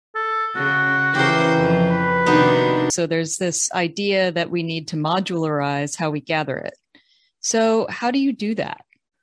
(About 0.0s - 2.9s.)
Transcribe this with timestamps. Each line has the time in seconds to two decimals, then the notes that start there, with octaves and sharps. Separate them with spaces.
0.15 A4
0.56 C#3 F#4
1.15 C#3 E3 G4 A#4 C5
1.57 F2
1.90 B4
2.26 C3 D#3 B3 D4 D#4 F#4 C5